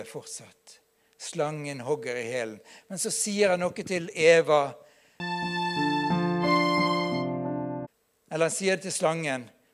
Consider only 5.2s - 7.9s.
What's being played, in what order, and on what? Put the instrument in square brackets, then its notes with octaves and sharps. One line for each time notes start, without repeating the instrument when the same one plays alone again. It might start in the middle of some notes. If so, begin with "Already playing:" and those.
Already playing: [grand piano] F3 [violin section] A5
[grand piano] F3
D3
F3
[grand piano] D4 [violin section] C6
[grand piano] F3
C3
D4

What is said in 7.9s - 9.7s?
eller han sier det til slangen